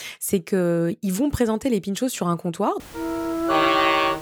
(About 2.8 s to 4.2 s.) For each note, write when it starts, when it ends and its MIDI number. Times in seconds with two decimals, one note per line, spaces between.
2.94 4.16 64
2.94 3.32 70
3.48 4.15 51
3.48 4.13 67
3.48 4.13 73
3.48 4.13 90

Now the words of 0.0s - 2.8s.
c'est que ils vont présenter les pinchos sur un comptoir